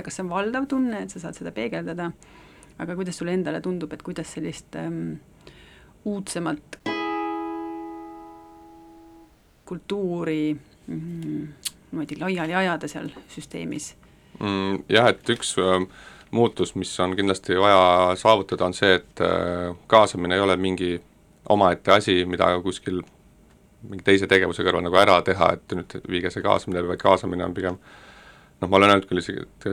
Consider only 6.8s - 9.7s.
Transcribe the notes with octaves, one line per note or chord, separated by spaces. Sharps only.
E4 G#4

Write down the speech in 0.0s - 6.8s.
tea, kas see on valdav tunne, et sa saad seda peegeldada, aga kuidas sulle endale tundub, et kuidas sellist ähm, uudsemat